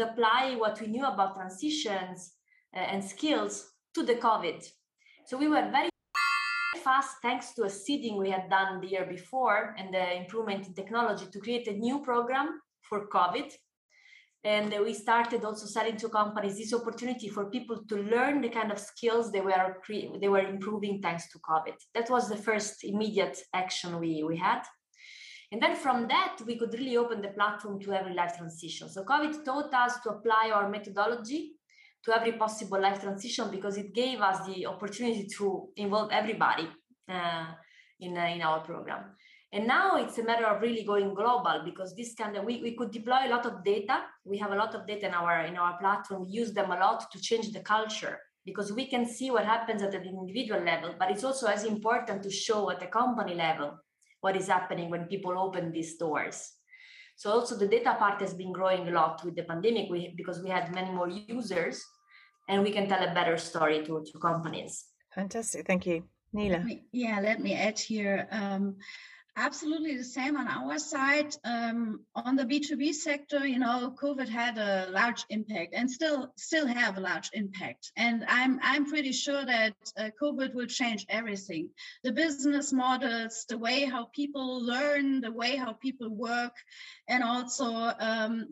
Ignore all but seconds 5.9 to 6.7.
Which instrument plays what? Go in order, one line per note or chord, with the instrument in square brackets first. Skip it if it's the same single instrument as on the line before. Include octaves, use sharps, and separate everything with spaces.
[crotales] C#6 D6 F6 A6 B6 C7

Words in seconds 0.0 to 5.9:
apply what we knew about transitions uh, and skills to the COVID. So we were very